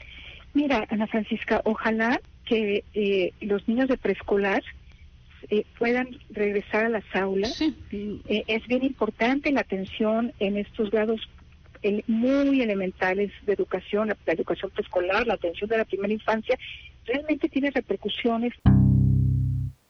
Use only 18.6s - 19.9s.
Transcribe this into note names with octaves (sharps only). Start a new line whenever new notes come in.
C2 G2 C3